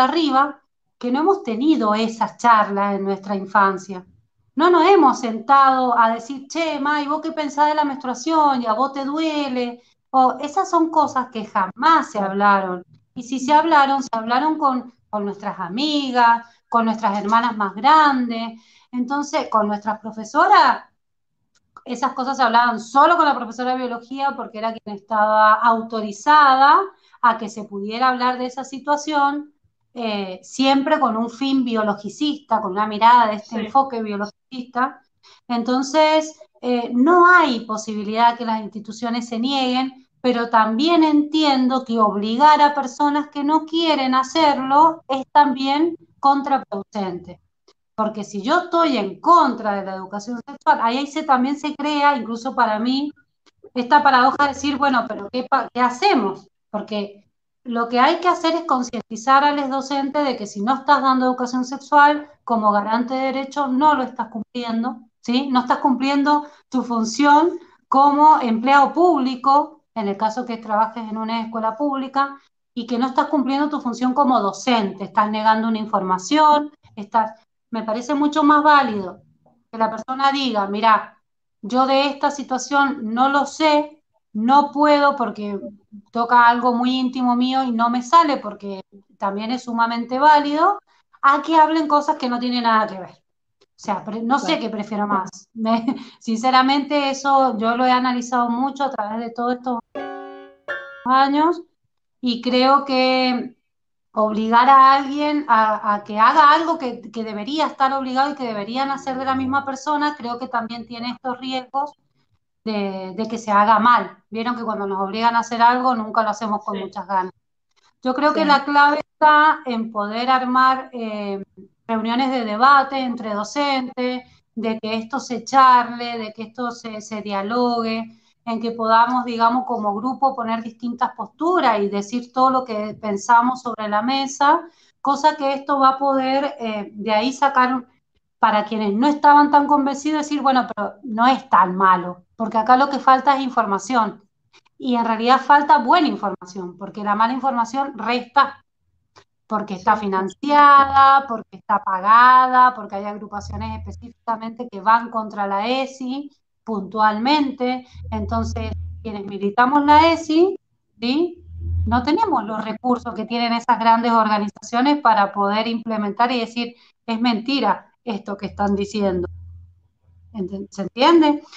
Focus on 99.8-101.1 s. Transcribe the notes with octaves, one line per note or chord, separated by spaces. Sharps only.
C#4 G4 F#5
C#5 F6 G6 A6